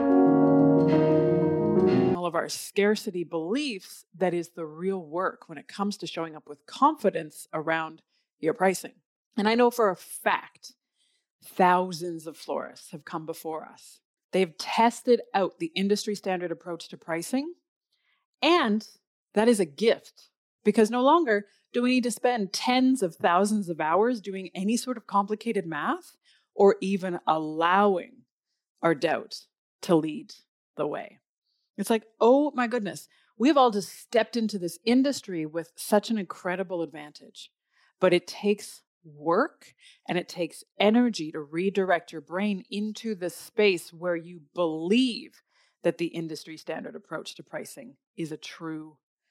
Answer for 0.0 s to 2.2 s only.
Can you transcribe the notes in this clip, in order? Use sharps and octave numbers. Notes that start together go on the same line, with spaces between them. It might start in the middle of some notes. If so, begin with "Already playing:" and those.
Already playing: A#3 C#4
F#4
D#3
C#4
D#3
F3
D#4
D#4
F3
D#4
G#3
F#3
C3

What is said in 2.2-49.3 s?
all of our scarcity beliefs that is the real work when it comes to showing up with confidence around your pricing. And I know for a fact, thousands of florists have come before us. They've tested out the industry standard approach to pricing and that is a gift because no longer do we need to spend tens of thousands of hours doing any sort of complicated math or even allowing our doubt to lead the way. It's like, oh my goodness, we've all just stepped into this industry with such an incredible advantage. But it takes work and it takes energy to redirect your brain into the space where you believe that the industry standard approach to pricing is a true